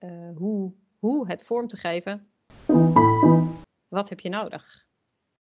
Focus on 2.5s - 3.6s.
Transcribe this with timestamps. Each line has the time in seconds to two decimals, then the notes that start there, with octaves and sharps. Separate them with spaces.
2.69 E3 B3 D#4
2.96 A2 B5
3.23 E3 B3 D#4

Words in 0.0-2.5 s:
Uh, hoe, hoe het vorm te geven.